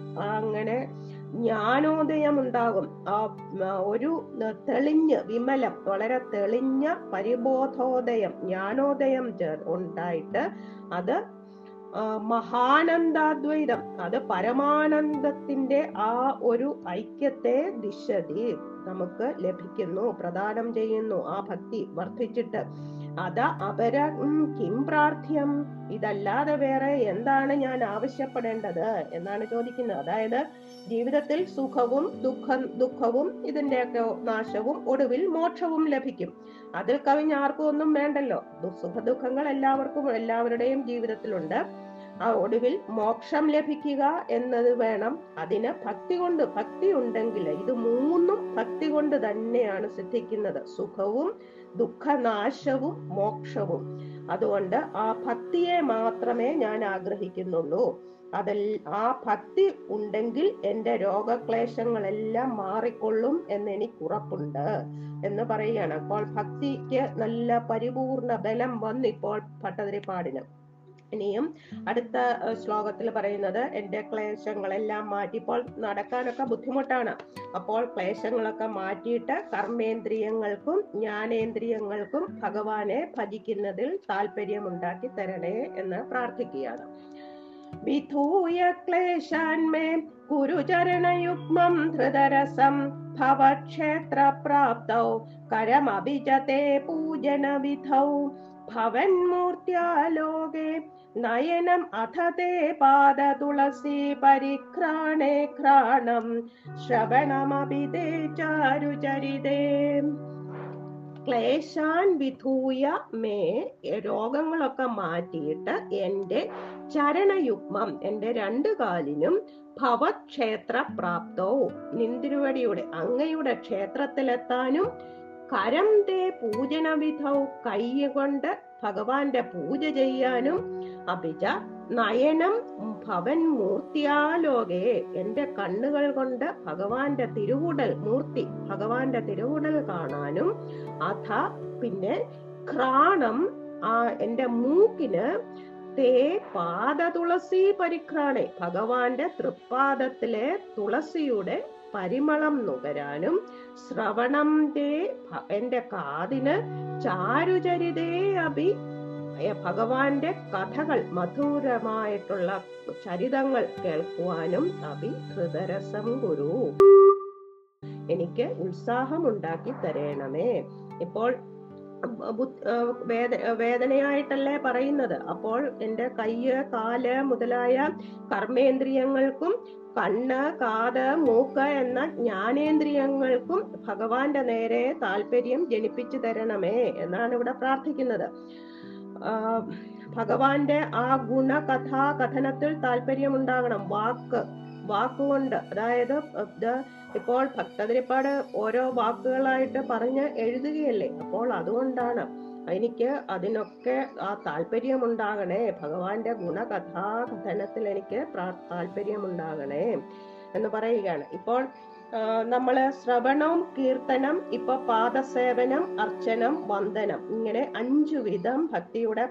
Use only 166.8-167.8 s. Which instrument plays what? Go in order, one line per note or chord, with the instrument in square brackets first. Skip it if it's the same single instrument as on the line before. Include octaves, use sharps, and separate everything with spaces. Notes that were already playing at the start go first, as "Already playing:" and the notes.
Already playing: [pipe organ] G4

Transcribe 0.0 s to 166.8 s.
അങ്ങനെ ജ്ഞാനോദയം ഉണ്ടാകും ആ ഒരു തെളിഞ്ഞ് വിമലം വളരെ തെളിഞ്ഞ പരിബോധോദയം ജ്ഞാനോദയം ഉണ്ടായിട്ട് അത് മഹാനന്ദാദ്വൈതം. അത് പരമാനന്ദത്തിന്റെ ആ ഒരു ഐക്യത്തെ ദിശതി നമുക്ക് ലഭിക്കുന്നു പ്രദാനം ചെയ്യുന്നു ആ ഭക്തി വർദ്ധിച്ചിട്ട്. അത അപര കിം പ്രാർത്ഥ്യം. ഇതല്ലാതെ വേറെ എന്താണ് ഞാൻ ആവശ്യപ്പെടേണ്ടത് എന്നാണ് ചോദിക്കുന്നത്. അതായത് ജീവിതത്തിൽ സുഖവും ദുഃഖം ദുഃഖവും ഇതിന്റെയൊക്കെ നാശവും ഒടുവിൽ മോക്ഷവും ലഭിക്കും. അതിൽ കവിഞ്ഞ് ആർക്കും ഒന്നും വേണ്ടല്ലോ. സുഖ ദുഃഖങ്ങൾ എല്ലാവർക്കും എല്ലാവരുടെയും ജീവിതത്തിലുണ്ട്. ആ ഒടുവിൽ മോക്ഷം ലഭിക്കുക എന്നത് വേണം. അതിന് ഭക്തി കൊണ്ട് ഭക്തി ഉണ്ടെങ്കിൽ ഇത് മൂന്നും ഭക്തി കൊണ്ട് തന്നെയാണ് സിദ്ധിക്കുന്നത്. സുഖവും ദുഃഖനാശവും മോക്ഷവും. അതുകൊണ്ട് ആ ഭക്തിയെ മാത്രമേ ഞാൻ ആഗ്രഹിക്കുന്നുള്ളൂ. അതിൽ ആ ഭക്തി ഉണ്ടെങ്കിൽ എന്റെ രോഗക്ലേശങ്ങളെല്ലാം മാറിക്കൊള്ളും എന്ന് എനിക്ക് ഉറപ്പുണ്ട് എന്ന് പറയുകയാണ്. അപ്പോൾ ഭക്തിക്ക് നല്ല പരിപൂർണ ബലം വന്നിപ്പോൾ ഭട്ടതിരിപ്പാടിന്. ഇനിയും അടുത്ത ശ്ലോകത്തിൽ പറയുന്നത് എന്റെ ക്ലേശങ്ങളെല്ലാം മാറ്റി. ഇപ്പോൾ നടക്കാനൊക്കെ ബുദ്ധിമുട്ടാണ്. അപ്പോൾ ക്ലേശങ്ങളൊക്കെ മാറ്റിയിട്ട് കർമ്മേന്ദ്രിയങ്ങൾക്കും ജ്ഞാനേന്ദ്രിയങ്ങൾക്കും ഭഗവാനെ ഭജിക്കുന്നതിൽ താല്പര്യമുണ്ടാക്കി തരണേ എന്ന് പ്രാർത്ഥിക്കുകയാണ്. വിധൂയ ക്ലേശാന്മേ കുരുചരണയുഗ്മം ധൃതരസം ഭവക്ഷേത്ര പ്രാപ്തൗ കരമഭിജത്തെ പൂജന വിധൗ ഭവന്മൂർത്തിയാലോകേ നയനം അഥ പാദ തുളസി പരിഘ്രാണേ ഘ്രാണം ശ്രവണമപി തേ ചാരുചരിതേ ക്ലേശാൻ വിധൂയ മേ രോഗങ്ങളൊക്കെ മാറ്റിയിട്ട് എന്റെ ചരണയുഗ്മം എന്റെ രണ്ടു കാലിനും ഭവക്ഷേത്ര പ്രാപ്തവും നിന്തിരുവടിയുടെ അങ്ങയുടെ ക്ഷേത്രത്തിലെത്താനും കരം തേ പൂജനവിധവും കൈ കൈകൊണ്ട് ഭഗവാന്റെ പൂജ ചെയ്യാനും അഭിജ നയനം ഭവൻ മൂർത്തിയാലോകെ എന്റെ കണ്ണുകൾ കൊണ്ട് ഭഗവാന്റെ തിരുവുടൽ മൂർത്തി ഭഗവാന്റെ തിരുവുടൽ കാണാനും അഥ പിന്നെ ഘ്രാണം ആ എന്റെ മൂക്കിന് തേ പാദ തുളസി പരിഘ്രാണെ ഭഗവാന്റെ തൃപ്പാദത്തിലെ തുളസിയുടെ പരിമളം നുകരാനും ശ്രവണം തേ എന്റെ കാതിന് ചാരുചരിതേ അഭി ഭഗവാന്റെ കഥകൾ മധുരമായിട്ടുള്ള ചരിതങ്ങൾ കേൾക്കുവാനും അഭി ഹൃദരസം ഗുരു.